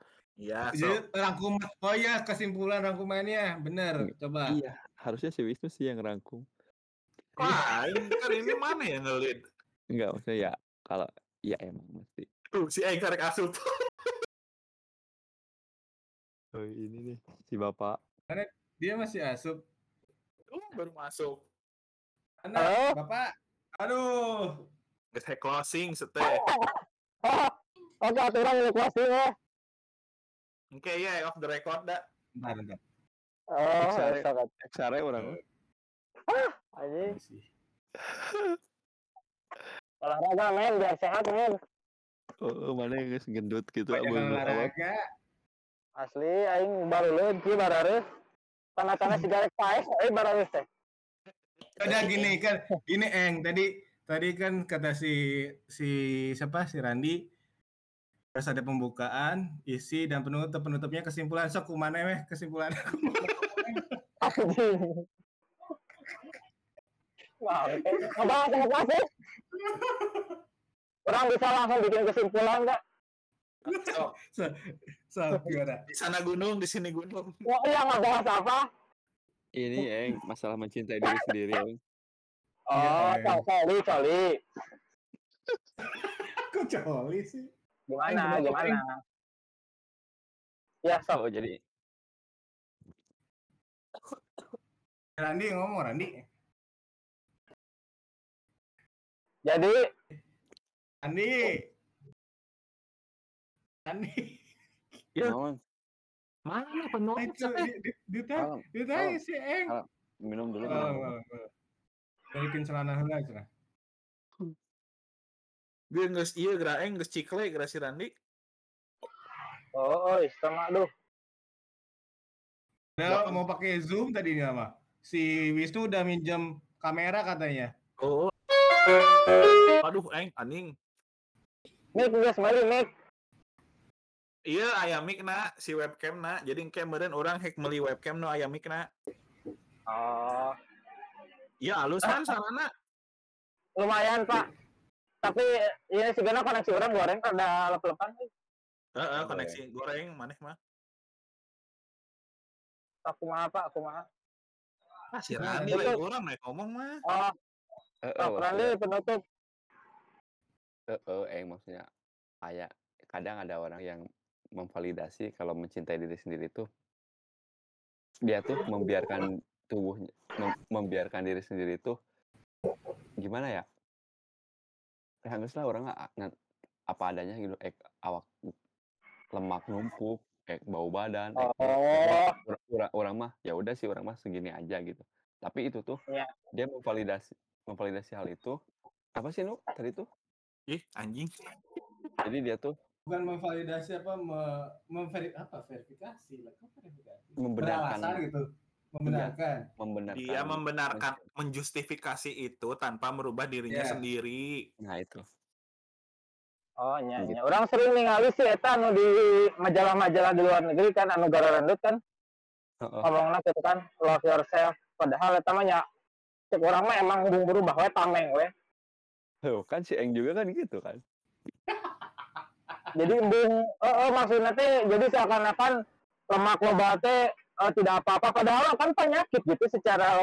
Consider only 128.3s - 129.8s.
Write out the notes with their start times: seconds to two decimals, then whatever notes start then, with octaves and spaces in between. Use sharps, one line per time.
128.50 C#5
128.70 F5
128.86 F#3
129.00 D5
129.26 F#2
129.42 G#4
129.67 D#4